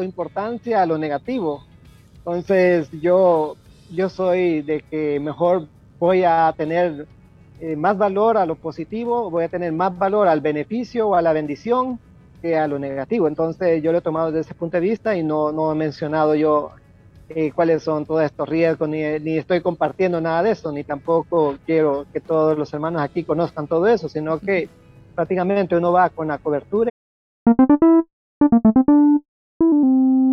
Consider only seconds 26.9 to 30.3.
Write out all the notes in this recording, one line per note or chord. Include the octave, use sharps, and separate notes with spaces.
A#3
C4
D4
E4
D4
A#3
A3
C4
D4
E4
D4
C4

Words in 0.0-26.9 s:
importancia a lo negativo. Entonces yo, yo soy de que mejor voy a tener eh, más valor a lo positivo, voy a tener más valor al beneficio o a la bendición que a lo negativo. Entonces yo lo he tomado desde ese punto de vista y no, no he mencionado yo eh, cuáles son todos estos riesgos, ni, ni, estoy compartiendo nada de eso, ni tampoco quiero que todos los hermanos aquí conozcan todo eso, sino que prácticamente uno va con la cobertura